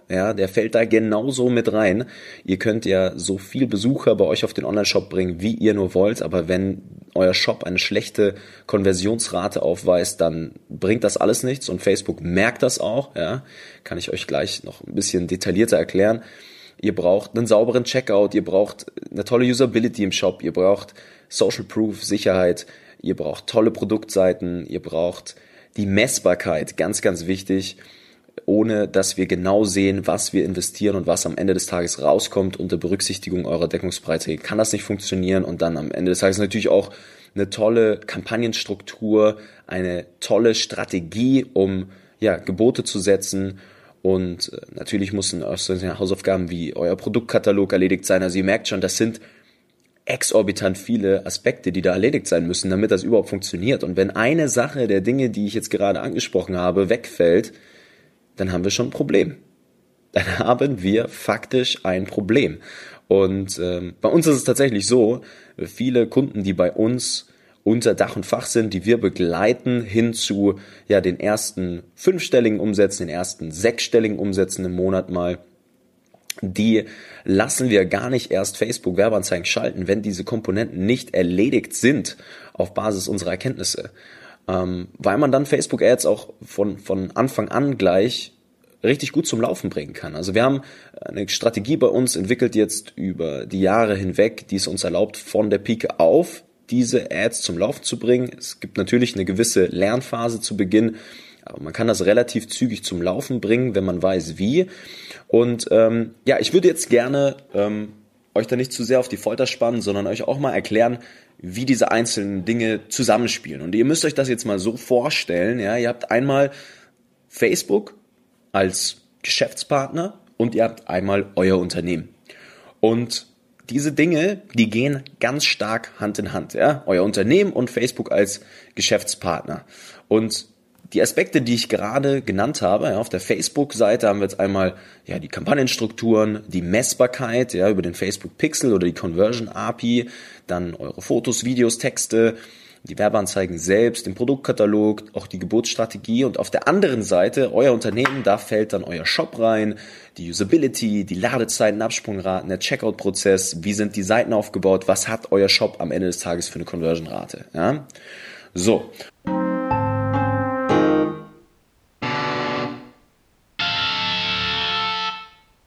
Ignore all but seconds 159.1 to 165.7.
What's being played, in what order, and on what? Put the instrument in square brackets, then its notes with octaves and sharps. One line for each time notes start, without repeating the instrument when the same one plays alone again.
[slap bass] F#3 A3 [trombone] C4 [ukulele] D#4
[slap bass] A1 G#2 D3 [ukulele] A5
[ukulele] C#4 C5
[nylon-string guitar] F2 D#3 [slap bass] G#3 [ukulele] G#4
[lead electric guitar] B2 D3
[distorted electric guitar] A4 F5